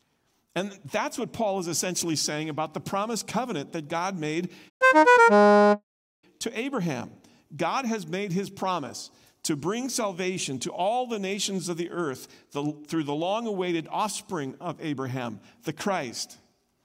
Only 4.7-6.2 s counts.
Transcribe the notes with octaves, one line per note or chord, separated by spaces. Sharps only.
C5
D#4
B4
A#4
G#3